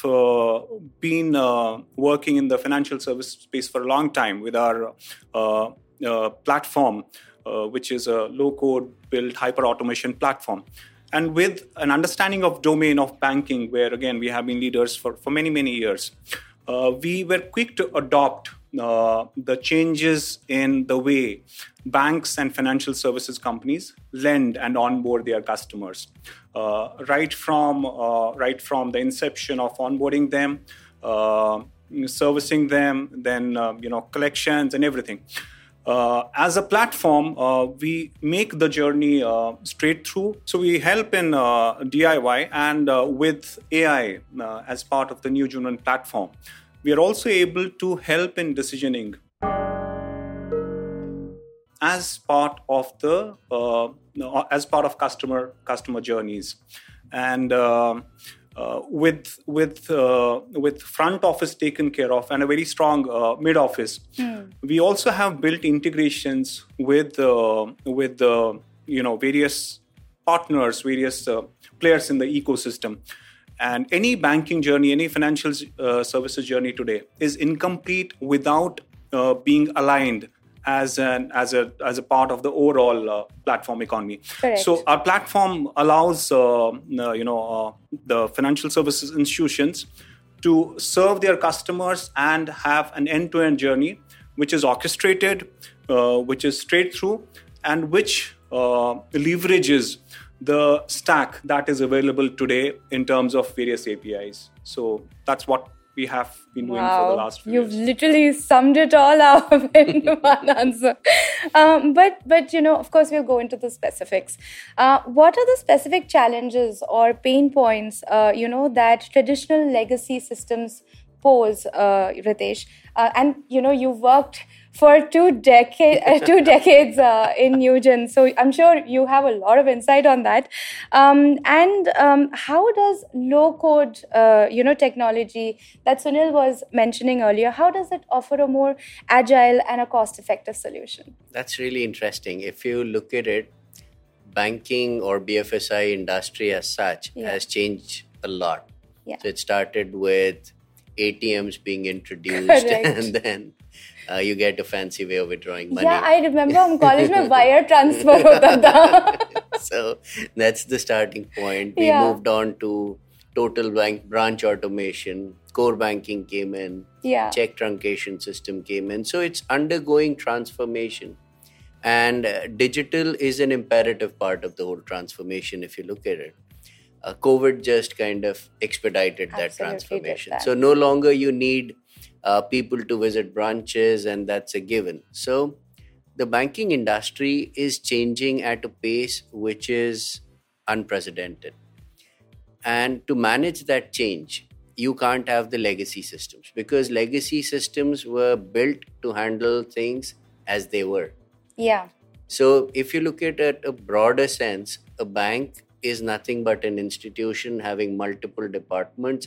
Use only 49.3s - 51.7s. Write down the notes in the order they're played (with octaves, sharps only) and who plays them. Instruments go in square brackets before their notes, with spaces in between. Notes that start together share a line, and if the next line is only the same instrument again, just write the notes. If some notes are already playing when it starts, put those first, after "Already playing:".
[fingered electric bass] F#1 F#2 [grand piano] G#3 D4 [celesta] G5 D6
[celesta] A#4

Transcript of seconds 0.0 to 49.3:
uh, been uh, working in the financial service space for a long time with our uh, platform, which is a low code built hyper automation platform. And with an understanding of domain of banking where again we have been leaders for, for many many years uh, we were quick to adopt uh, the changes in the way banks and financial services companies lend and onboard their customers. Uh, right from uh, right from the inception of onboarding them uh, servicing them then uh, you know collections and everything uh, as a platform, uh, we make the journey uh, straight through. So we help in uh, DIY and uh, with AI uh, as part of the Newgen platform. We are also able to help in decisioning